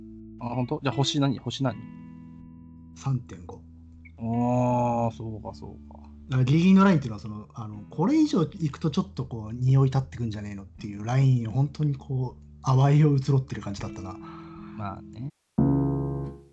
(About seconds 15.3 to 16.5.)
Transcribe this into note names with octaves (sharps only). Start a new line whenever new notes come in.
C#2 C#3 E3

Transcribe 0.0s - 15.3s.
あ、本当？じゃあ星何？星何？3.5。ああ、そうかそうか。だからギリギリのラインっていうのはそのあのこれ以上いくとちょっとこう匂い立ってくんじゃねえのっていうラインを本当にこう淡いを移ろってる感じだったな。まあね。